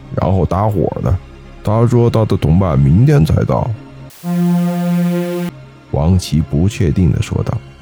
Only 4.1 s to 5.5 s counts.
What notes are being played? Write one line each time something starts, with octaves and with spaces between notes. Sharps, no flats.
F3